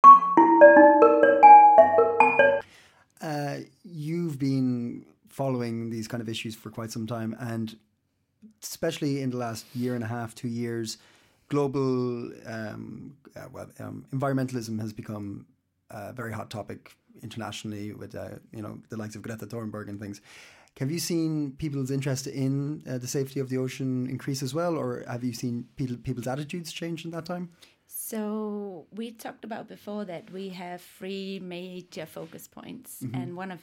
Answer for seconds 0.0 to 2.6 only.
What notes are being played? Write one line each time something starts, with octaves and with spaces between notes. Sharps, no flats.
C#6
E4
D5
D#4
A#4
C#5
G#5
E5
A#4
A5
C#5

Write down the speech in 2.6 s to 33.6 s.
Uh, you've been following these kind of issues for quite some time, and especially in the last year and a half, two years, global um, uh, well, um, environmentalism has become a very hot topic internationally with uh, you know the likes of Greta Thunberg and things. Have you seen people's interest in uh, the safety of the ocean increase as well, or have you seen people, people's attitudes change in that time? So we talked about before that we have three major focus points, and one of